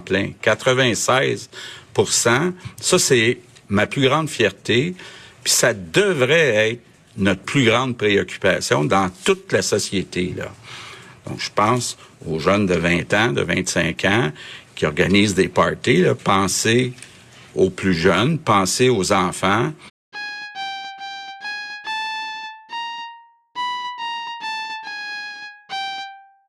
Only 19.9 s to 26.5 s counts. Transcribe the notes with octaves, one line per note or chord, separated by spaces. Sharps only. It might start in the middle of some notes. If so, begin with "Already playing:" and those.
G#5
G5
G5
G#5
A5
A#5
B5
A#5
A5
G#5
G5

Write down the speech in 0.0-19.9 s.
plein. 96% Ça, c'est ma plus grande fierté, puis ça devrait être notre plus grande préoccupation dans toute la société. Donc, je pense aux jeunes de 20 ans, de 25 ans, qui organisent des parties. Là, pensez aux plus jeunes, pensez aux enfants.